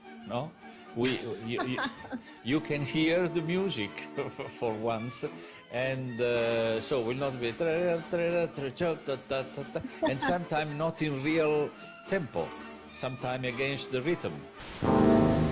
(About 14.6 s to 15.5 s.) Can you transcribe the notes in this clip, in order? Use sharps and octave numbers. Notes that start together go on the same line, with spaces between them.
G#1 D#2 A2 C3